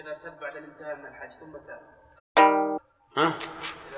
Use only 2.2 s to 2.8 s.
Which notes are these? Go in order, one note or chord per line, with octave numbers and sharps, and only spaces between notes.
D#3 G3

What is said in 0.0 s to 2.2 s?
اذا ارتد بعد الانتهاء من الحج ثم تاب